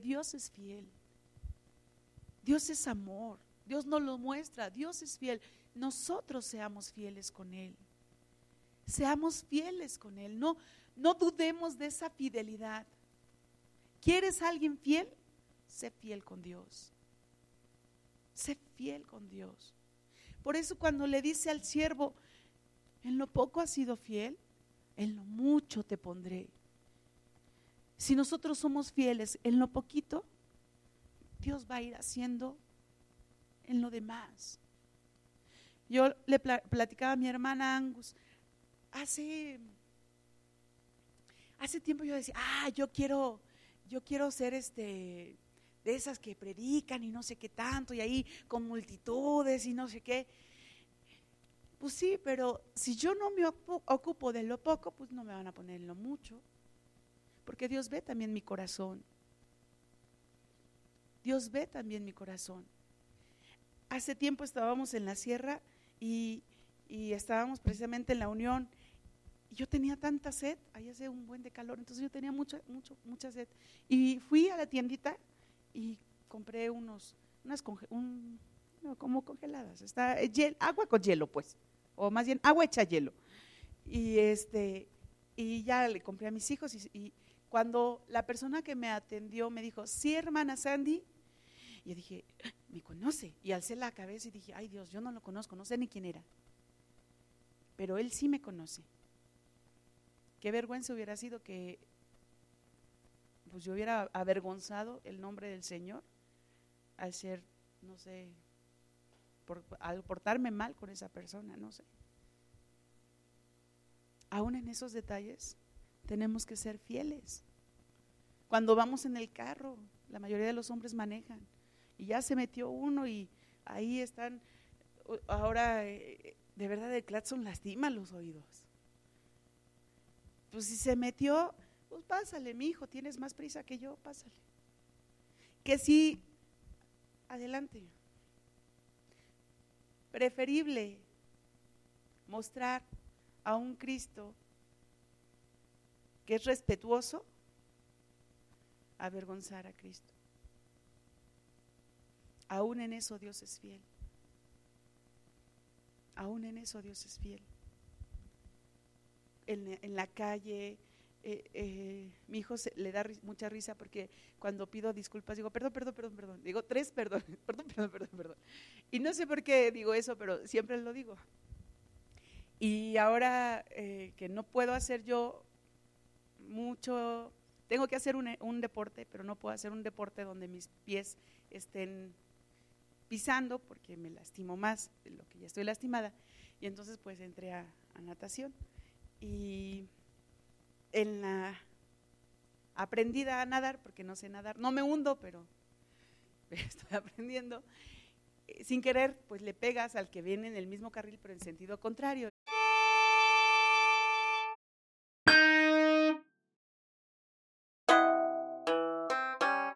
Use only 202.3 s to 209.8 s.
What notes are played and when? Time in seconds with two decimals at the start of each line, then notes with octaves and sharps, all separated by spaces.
202.51 A4 D6
205.28 D#4 G6
207.89 C3 E4 D#5 F#5
208.67 E3
209.10 C4
209.41 G3 C#4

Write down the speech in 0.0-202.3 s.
Dios es fiel. Dios es amor. Dios nos lo muestra. Dios es fiel. Nosotros seamos fieles con Él. Seamos fieles con Él. No, no dudemos de esa fidelidad. ¿Quieres a alguien fiel? Sé fiel con Dios. Sé fiel con Dios. Por eso cuando le dice al siervo, en lo poco has sido fiel, en lo mucho te pondré. Si nosotros somos fieles en lo poquito, Dios va a ir haciendo en lo demás. Yo le platicaba a mi hermana Angus, hace, hace tiempo yo decía, ah, yo quiero, yo quiero ser este, de esas que predican y no sé qué tanto, y ahí con multitudes y no sé qué. Pues sí, pero si yo no me ocupo de lo poco, pues no me van a poner en lo mucho. Porque Dios ve también mi corazón. Dios ve también mi corazón. Hace tiempo estábamos en la sierra y, estábamos precisamente en la unión. Y yo tenía tanta sed, ahí hace un buen de calor, entonces yo tenía mucha, mucho, mucha sed. Y fui a la tiendita y compré unos, unas un, como congeladas, está agua con hielo, pues o más bien agua hecha hielo. Y, este, y ya le compré a mis hijos y, cuando la persona que me atendió me dijo, sí, hermana Sandy, yo dije, me conoce. Y alcé la cabeza y dije, ay Dios, yo no lo conozco, no sé ni quién era. Pero él sí me conoce. Qué vergüenza hubiera sido que pues yo hubiera avergonzado el nombre del Señor al ser, no sé, al portarme mal con esa persona, no sé. Aún en esos detalles tenemos que ser fieles. Cuando vamos en el carro, la mayoría de los hombres manejan y ya se metió uno y ahí están, ahora eh, de verdad el claxon lastima los oídos. pues si se metió, pues pásale, mi hijo, tienes más prisa que yo, pásale. Que sí, adelante. Preferible mostrar a un Cristo que es respetuoso, avergonzar a Cristo. Aún en eso Dios es fiel. Aún en eso Dios es fiel. En, la calle, eh, eh, mi hijo le da mucha risa porque cuando pido disculpas digo, perdón, perdón, perdón, perdón. Digo tres perdón, perdón, perdón, perdón, perdón. Y no sé por qué digo eso, pero siempre lo digo. Y ahora eh, que no puedo hacer yo mucho, tengo que hacer un, deporte, pero no puedo hacer un deporte donde mis pies estén pisando porque me lastimo más de lo que ya estoy lastimada. Y entonces pues entré a, natación. Y en la aprendida a nadar, porque no sé nadar, no me hundo, pero estoy aprendiendo sin querer, pues le pegas al que viene en el mismo carril, pero en sentido contrario.